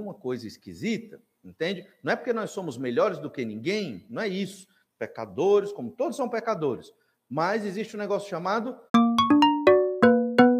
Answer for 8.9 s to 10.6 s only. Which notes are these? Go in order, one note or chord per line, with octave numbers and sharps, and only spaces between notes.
A#3 D6
C#6
D4
A#5
F#4 D5
A#3 B4
B3 B4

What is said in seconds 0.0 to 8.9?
uma coisa esquisita, entende? Não é porque nós somos melhores do que ninguém, não é isso. Pecadores, como todos são pecadores, mas existe um negócio chamado